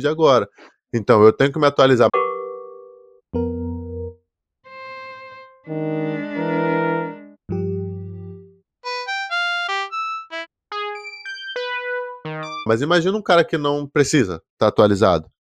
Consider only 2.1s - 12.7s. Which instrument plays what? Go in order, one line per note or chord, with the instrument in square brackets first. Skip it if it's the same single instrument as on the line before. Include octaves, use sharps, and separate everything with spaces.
[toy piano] G4 A#4 B4 F#5 C#6 D6
[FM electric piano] F2 B3 A#4
[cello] C5
[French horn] D#3 [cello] G#3 D4
[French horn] E3 [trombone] A#4
[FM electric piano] G2 F3 G4
[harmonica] B4
G5
F5
G4
E6
E4
[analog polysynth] G#4
D7
G6
B4
D#3
D6